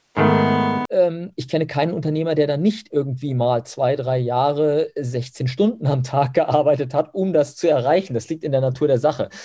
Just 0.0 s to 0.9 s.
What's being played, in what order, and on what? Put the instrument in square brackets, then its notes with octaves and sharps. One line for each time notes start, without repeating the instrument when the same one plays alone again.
[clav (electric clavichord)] G#2 D#3 A3 [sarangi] B3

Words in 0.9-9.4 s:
ich kenne keinen Unternehmer, der dann nicht irgendwie mal zwei, drei Jahre 16 Stunden am Tag gearbeitet hat, um das zu erreichen. Das liegt in der Natur der Sache.